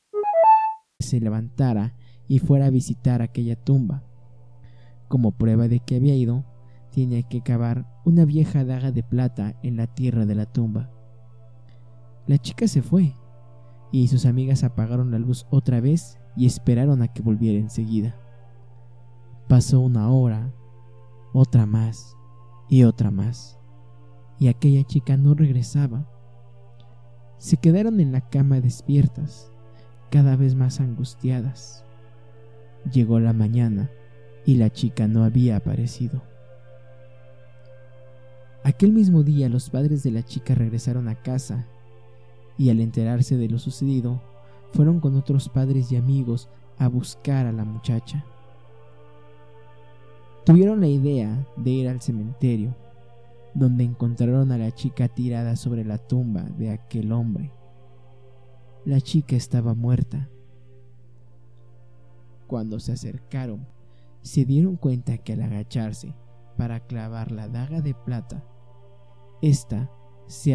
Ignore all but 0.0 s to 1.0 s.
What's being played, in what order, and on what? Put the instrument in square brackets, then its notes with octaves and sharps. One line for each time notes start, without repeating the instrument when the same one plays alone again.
[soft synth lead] G#4
G#5
E5
A5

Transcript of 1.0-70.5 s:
se levantara y fuera a visitar aquella tumba. Como prueba de que había ido, tenía que cavar una vieja daga de plata en la tierra de la tumba. La chica se fue y sus amigas apagaron la luz otra vez y esperaron a que volviera enseguida. Pasó una hora, otra más y otra más, y aquella chica no regresaba. Se quedaron en la cama despiertas, cada vez más angustiadas. Llegó la mañana y la chica no había aparecido. Aquel mismo día los padres de la chica regresaron a casa y al enterarse de lo sucedido, fueron con otros padres y amigos a buscar a la muchacha. Tuvieron la idea de ir al cementerio, donde encontraron a la chica tirada sobre la tumba de aquel hombre. La chica estaba muerta. Cuando se acercaron, se dieron cuenta que al agacharse para clavar la daga de plata, esta se